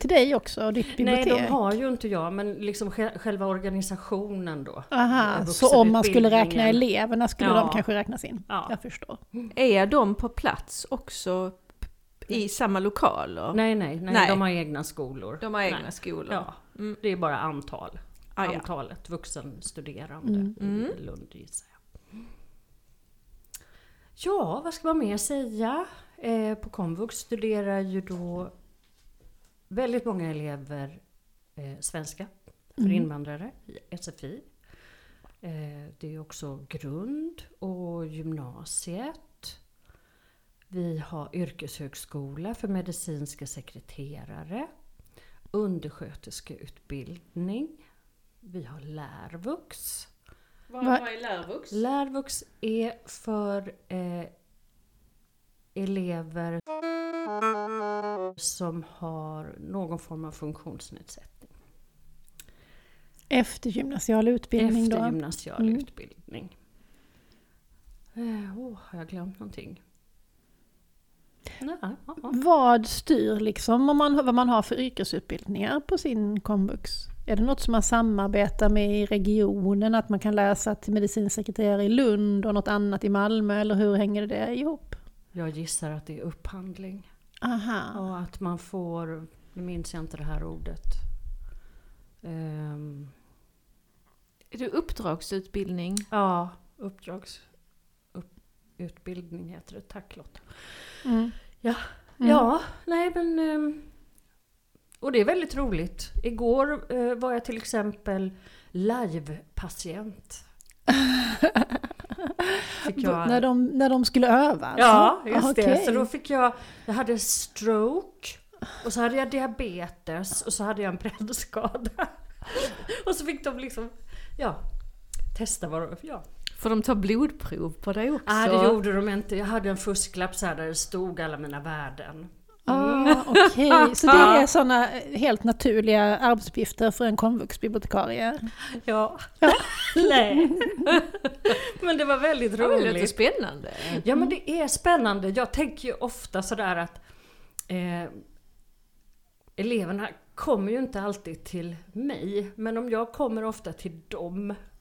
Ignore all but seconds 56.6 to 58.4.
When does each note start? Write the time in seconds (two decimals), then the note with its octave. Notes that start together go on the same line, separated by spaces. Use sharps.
56.68 D#4
56.82 E4
57.13 E4
57.27 G#3
57.41 A3
57.54 G#3
57.68 A3
57.80 G#3
58.02 G#3
58.17 F#3